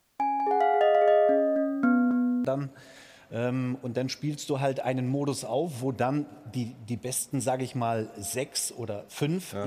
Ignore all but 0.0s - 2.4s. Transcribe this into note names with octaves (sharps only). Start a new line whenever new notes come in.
C#4 G#5
G#5
G#4 F#5
F5
G#4
D#5
F5
G#4
D#5
C#4
C#4
B3
B3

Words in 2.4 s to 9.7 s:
dann. Ähm, und dann spielst du halt einen Modus auf, wo dann die, die besten, sage ich mal, sechs oder fünf ja.